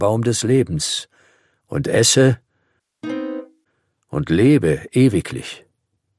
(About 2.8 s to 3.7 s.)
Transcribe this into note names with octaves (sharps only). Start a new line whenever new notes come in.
B3 C4 D#4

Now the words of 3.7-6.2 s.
und lebe ewiglich.